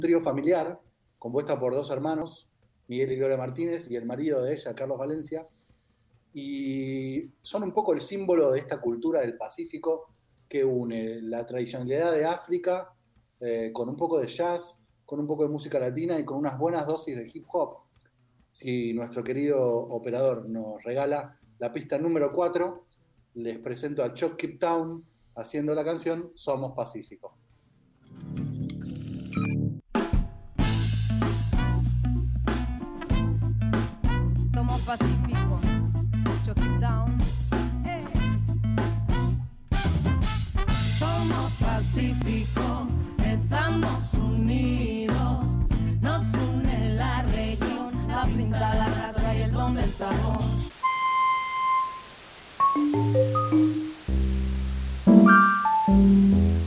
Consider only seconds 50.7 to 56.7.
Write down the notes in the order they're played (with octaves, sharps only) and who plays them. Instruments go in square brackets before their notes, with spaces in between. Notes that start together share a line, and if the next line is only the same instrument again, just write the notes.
[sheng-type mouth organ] C6
[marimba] C#6
D4
A2
C5
D#6
D#4
[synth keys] C2
F#3 G3 A3 A#3 E4
D6 F6 G6
A5
A#1 G3
E2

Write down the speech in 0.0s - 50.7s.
trío familiar compuesta por dos hermanos, Miguel y Gloria Martínez, y el marido de ella, Carlos Valencia, y son un poco el símbolo de esta cultura del Pacífico que une la tradicionalidad de África eh, con un poco de jazz, con un poco de música latina y con unas buenas dosis de hip hop. Si nuestro querido operador nos regala la pista número 4, les presento a Chuck Keep Town haciendo la canción Somos Pacífico. Somos Pacífico, Somos Pacífico, estamos unidos. Nos une la región, la pinta, la raza y el don del sabor.